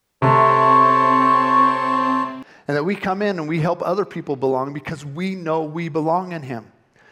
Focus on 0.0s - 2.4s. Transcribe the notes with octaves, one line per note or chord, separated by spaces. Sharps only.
C3 A3 C4 C5 C#5 A5 C#6